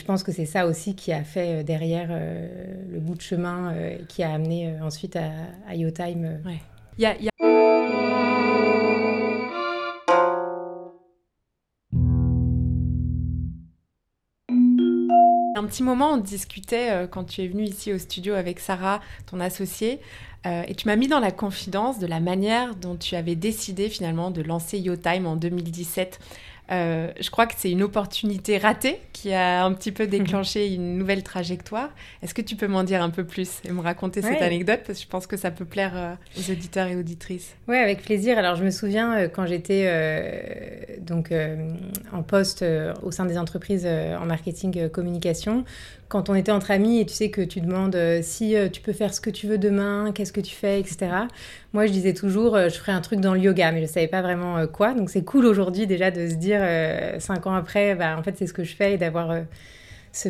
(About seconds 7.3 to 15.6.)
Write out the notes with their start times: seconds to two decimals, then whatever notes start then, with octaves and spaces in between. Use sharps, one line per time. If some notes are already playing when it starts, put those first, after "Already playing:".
7.41 B3 E4 A4 D7
7.87 G#2 A3
9.52 F4 D5
10.08 F3 F#3
11.92 B1 E2
14.49 B3
14.79 F4
15.09 F5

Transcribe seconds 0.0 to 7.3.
je pense que c'est ça aussi qui a fait derrière le bout de chemin qui a amené ensuite à, à YoTime. Ouais. Il y,